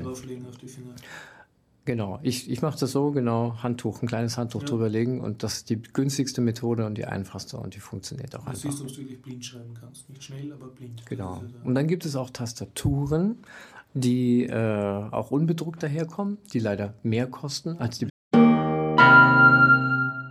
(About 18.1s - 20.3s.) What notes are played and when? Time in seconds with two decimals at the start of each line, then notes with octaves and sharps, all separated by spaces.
18.33 D#2 A#3
18.98 C3 B5 F6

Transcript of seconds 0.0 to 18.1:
Drauflegen auf die Finger. Genau, ich, ich mache das so, genau, Handtuch, ein kleines Handtuch ja. drüberlegen und das ist die günstigste Methode und die einfachste und die funktioniert auch du einfach. Du siehst, dass du wirklich blind schreiben kannst. Nicht schnell, aber blind. Genau. Und dann gibt es auch Tastaturen, die äh, auch unbedruckt daherkommen, die leider mehr kosten als die mhm.